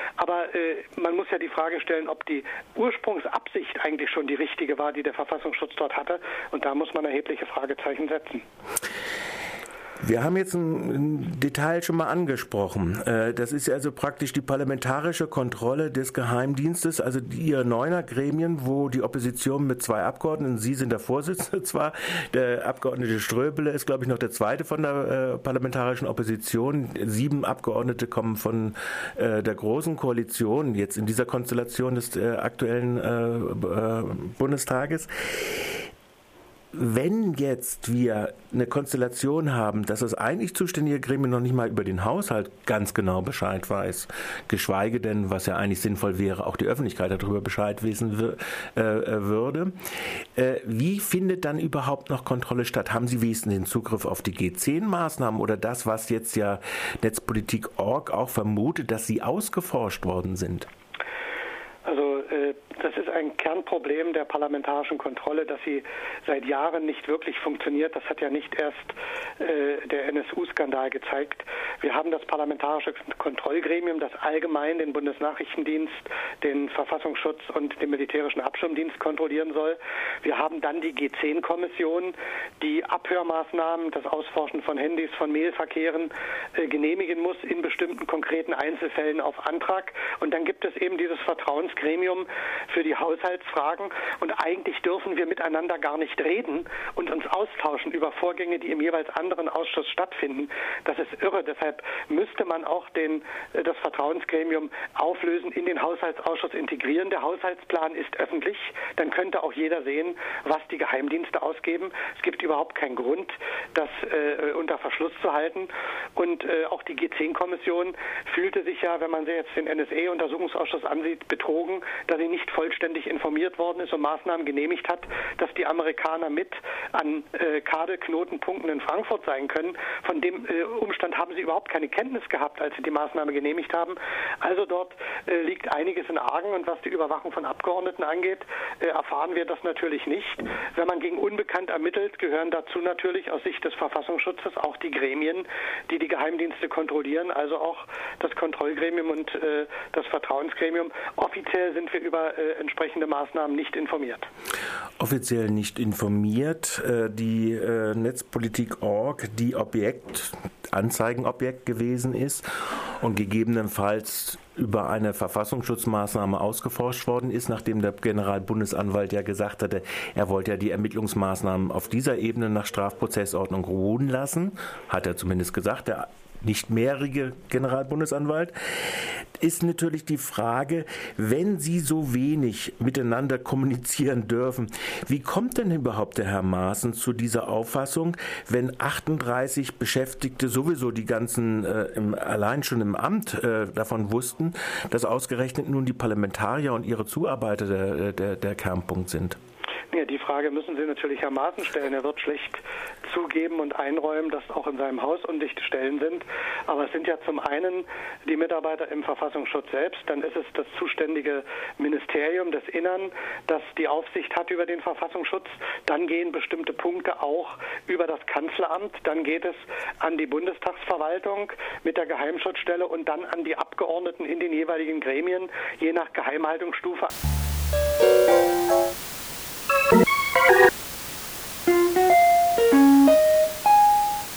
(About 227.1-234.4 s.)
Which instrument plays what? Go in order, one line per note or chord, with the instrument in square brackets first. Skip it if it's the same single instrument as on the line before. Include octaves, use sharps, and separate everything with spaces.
[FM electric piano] D2
[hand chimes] D5
[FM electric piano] F#4 A#4 [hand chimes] B4 C#5 D5
[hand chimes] F4 G5 [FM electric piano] C5 F5 G#5
[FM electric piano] C#5 E5 G#5
[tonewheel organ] C#5 E6
F#3 A3 A#3 A#4 E5
C#6
C5 F5 B5 C#6
F#4 G4 B4 G#5 A#5
[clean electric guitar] F4
F#4
F5
A#4
C#4
D#5
G#5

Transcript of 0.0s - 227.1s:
Aber äh, man muss ja die Frage stellen, ob die Ursprungsabsicht eigentlich schon die richtige war, die der Verfassungsschutz dort hatte. Und da muss man erhebliche Fragezeichen setzen. Wir haben jetzt ein Detail schon mal angesprochen. Äh, das ist also praktisch die parlamentarische Kontrolle des Geheimdienstes, also ihr neuner Gremien, wo die Opposition mit zwei Abgeordneten, Sie sind der Vorsitzende zwar, der Abgeordnete Ströbele ist, glaube ich, noch der zweite von der äh, parlamentarischen Opposition. Sieben Abgeordnete kommen von äh, der großen Koalition, jetzt in dieser Konstellation des aktuellen Bundestages wenn jetzt wir eine Konstellation haben, dass das eigentlich zuständige Gremium noch nicht mal über den Haushalt ganz genau Bescheid weiß, geschweige denn, was ja eigentlich sinnvoll wäre, auch die Öffentlichkeit darüber Bescheid wissen äh, äh, würde, äh, wie findet dann überhaupt noch Kontrolle statt? Haben Sie wenigstens den Zugriff auf die G10-Maßnahmen oder das, was jetzt ja Netzpolitik.org auch vermutet, dass sie ausgeforscht worden sind? Also äh, das ist ein Kernproblem der parlamentarischen Kontrolle, dass sie seit Jahren nicht wirklich funktioniert. Das hat ja nicht erst äh, der NSU-Skandal gezeigt. Wir haben das parlamentarische Kontrollgremium, das allgemein den Bundesnachrichtendienst, den Verfassungsschutz und den militärischen Abschirmdienst kontrollieren soll. Wir haben dann die G10-Kommission, die Abhörmaßnahmen, das Ausforschen von Handys, von Mailverkehren äh, genehmigen muss in bestimmten konkreten Einzelfällen auf Antrag. Und dann gibt es eben dieses Vertrauensgremium für die Haushaltsfragen. Und eigentlich dürfen wir miteinander gar nicht reden und uns austauschen über Vorgänge, die im jeweils anderen Ausschuss stattfinden. Das ist irre. Deshalb müsste man auch den, äh, das Vertrauensgremium auflösen, in den Haushaltsausschuss integrieren. Der Haushaltsplan ist öffentlich. Dann könnte auch jeder sehen, was die Geheimdienste ausgeben. Es gibt überhaupt keinen Grund, das äh, unter Verschluss zu halten. Und äh, auch die G10-Kommission fühlte sich ja, wenn man sich jetzt den NSE-Untersuchungsausschuss ansieht, betrogen, dass sie nicht vollständig informiert worden ist und Maßnahmen genehmigt hat, dass die Amerikaner mit an äh, Kabelknotenpunkten in Frankfurt sein können. Von dem äh, Umstand haben sie überhaupt keine Kenntnis gehabt, als sie die Maßnahme genehmigt haben. Also dort äh, liegt einiges in Argen und was die Überwachung von Abgeordneten angeht, äh, erfahren wir das natürlich nicht. Wenn man gegen Unbekannt ermittelt, gehören dazu natürlich aus Sicht des Verfassungsschutzes auch die Gremien, die die Geheimdienste kontrollieren, also auch das Kontrollgremium und äh, das Vertrauensgremium. Offiziell sind wir über äh, entsprechende Maßnahmen nicht informiert. Offiziell nicht informiert. Äh, die äh, Netzpolitik.org, die Objekt, Anzeigenobjekt gewesen ist und gegebenenfalls über eine Verfassungsschutzmaßnahme ausgeforscht worden ist, nachdem der Generalbundesanwalt ja gesagt hatte, er wollte ja die Ermittlungsmaßnahmen auf dieser Ebene nach Strafprozessordnung ruhen lassen, hat er zumindest gesagt. Der nicht mehrige Generalbundesanwalt, ist natürlich die Frage, wenn Sie so wenig miteinander kommunizieren dürfen, wie kommt denn überhaupt der Herr Maaßen zu dieser Auffassung, wenn 38 Beschäftigte sowieso die ganzen, äh, im, allein schon im Amt äh, davon wussten, dass ausgerechnet nun die Parlamentarier und ihre Zuarbeiter der, der, der Kernpunkt sind? Ja, die Frage müssen Sie natürlich Herrn Maaßen stellen. Er wird schlecht zugeben und einräumen, dass auch in seinem Haus undichte Stellen sind. Aber es sind ja zum einen die Mitarbeiter im Verfassungsschutz selbst, dann ist es das zuständige Ministerium des Innern, das die Aufsicht hat über den Verfassungsschutz. Dann gehen bestimmte Punkte auch über das Kanzleramt. Dann geht es an die Bundestagsverwaltung mit der Geheimschutzstelle und dann an die Abgeordneten in den jeweiligen Gremien, je nach Geheimhaltungsstufe